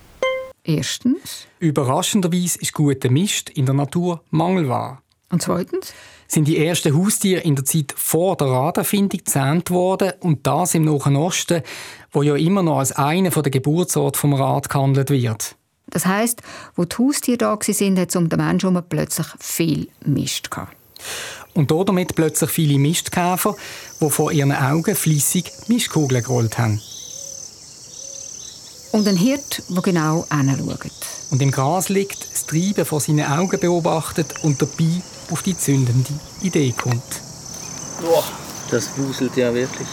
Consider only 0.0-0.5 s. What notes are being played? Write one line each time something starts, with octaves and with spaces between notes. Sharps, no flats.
C5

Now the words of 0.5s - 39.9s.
Erstens. Überraschenderweise ist guter Mist in der Natur Mangelware. Und zweitens? Sind die ersten Haustiere in der Zeit vor der Raderfindung gezähmt worden und das im Nahen Osten, wo ja immer noch als einer der Geburtsorte vom Rad gehandelt wird. Das heißt, wo die Haustiere da waren, hat es um den Menschen plötzlich viel Mist gehabt. Und damit plötzlich viele Mistkäfer, die vor ihren Augen fließig Mistkugeln gerollt haben. Und ein Hirt, der genau hinschaut. Und im Gras liegt, das Treiben vor seinen Augen beobachtet und dabei auf die zündende Idee kommt. Boah, das wuselt ja wirklich.